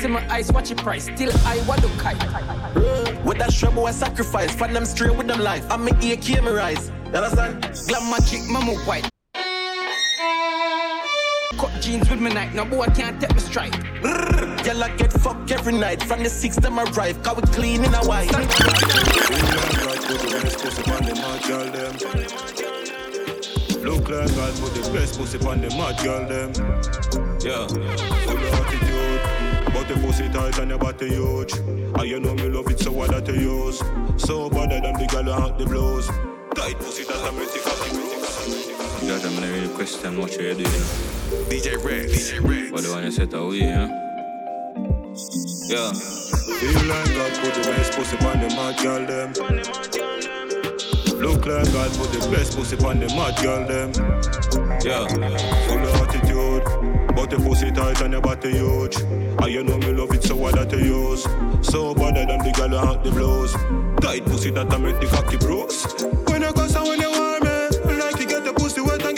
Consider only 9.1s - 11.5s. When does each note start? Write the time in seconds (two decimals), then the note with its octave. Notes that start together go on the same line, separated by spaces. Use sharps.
9.35 F#4
9.90 A#6 C7
10.21 E4
11.04 D5